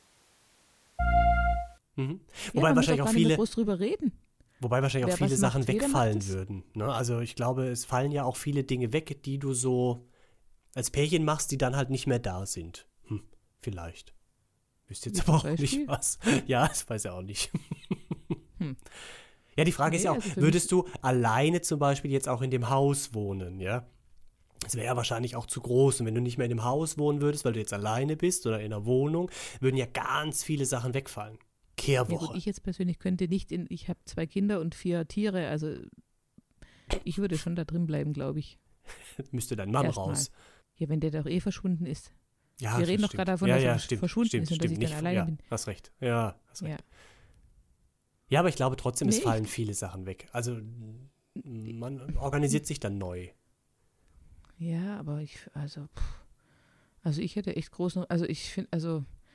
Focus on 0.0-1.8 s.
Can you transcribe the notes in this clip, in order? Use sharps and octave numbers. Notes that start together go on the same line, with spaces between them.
A#1 F5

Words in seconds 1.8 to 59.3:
Mhm. Wobei wahrscheinlich auch mehr viele, groß drüber reden. wobei wahrscheinlich auch Wer was viele Sachen macht wegfallen würden. Ne? Also ich glaube, es fallen ja auch viele Dinge weg, die du so als Pärchen machst, die dann halt nicht mehr da sind. Hm, vielleicht. Wüsste jetzt aber auch nicht Beispiel? was. Ja, das weiß er auch nicht. Hm. Ja, die Frage ist Nee, ja auch, also würdest du alleine zum Beispiel jetzt auch in dem Haus wohnen, ja? Das wäre ja wahrscheinlich auch zu groß. Und wenn du nicht mehr in dem Haus wohnen würdest, weil du jetzt alleine bist oder in einer Wohnung, würden ja ganz viele Sachen wegfallen. Ja, gut, Kehrwoche. ich jetzt persönlich könnte nicht in, ich habe zwei Kinder und vier Tiere, also ich würde schon da drin bleiben, glaube ich. Müsste dein Mann Erstmal. raus. Ja, wenn der doch eh verschwunden ist. Ja, Wir reden doch gerade davon, ja, dass ja, er stimmt, verschwunden stimmt, ist und dass stimmt, ich dann nicht- alleine ja, bin. Hast recht. Ja, hast recht. Ja. Ja, aber ich glaube trotzdem, es Nee, fallen viele Sachen weg. Also man organisiert sich dann neu. Ja, aber ich, also, pff. also ich hätte echt großen, also ich finde, also